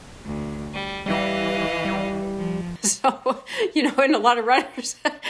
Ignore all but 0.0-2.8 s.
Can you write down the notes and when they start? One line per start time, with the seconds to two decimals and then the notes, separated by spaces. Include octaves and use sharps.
0.25 D2
0.73 G3
1.06 E3 G3 D#5 F5
1.85 G3
2.37 F3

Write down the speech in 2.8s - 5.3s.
So, you know, and a lot of runners